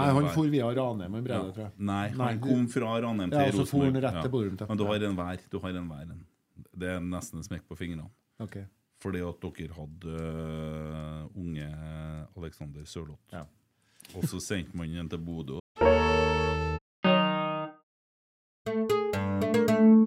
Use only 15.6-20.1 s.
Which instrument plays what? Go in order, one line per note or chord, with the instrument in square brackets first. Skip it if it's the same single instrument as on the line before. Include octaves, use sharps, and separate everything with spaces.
[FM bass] D#2 [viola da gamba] A4 [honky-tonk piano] A#4 C#5
[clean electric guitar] D#3 D#4 [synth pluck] F#3
[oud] A3
G#4
G2
A3
A#3
A3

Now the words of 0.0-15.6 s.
Nei, han for via Ranheim, han Brede, Ja. tror jeg. Nei, han Nei, kom fra Ranheim til Ja, Rosenborg. ja. Men du har en hver. Du har en hver en. Det er nesten en smekk på fingrene. Ok. Fordi at dere hadde uh, unge Alexander Sørloth. Ja. Og så sendte man den til Bodø,